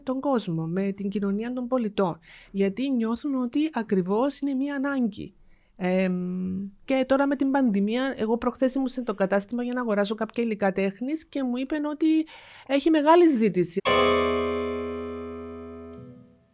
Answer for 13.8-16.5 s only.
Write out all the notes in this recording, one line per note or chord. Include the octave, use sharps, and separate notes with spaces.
E2 C5 D5 D#5 G#5 C#6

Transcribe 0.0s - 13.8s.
τον κόσμο, με την κοινωνία των πολιτών. Γιατί νιώθουν ότι ακριβώς είναι μία ανάγκη. Ε, και τώρα με την πανδημία, εγώ προχθές ήμουν σε το κατάστημα για να αγοράσω κάποια υλικά τέχνης και μου είπαν ότι έχει μεγάλη ζήτηση.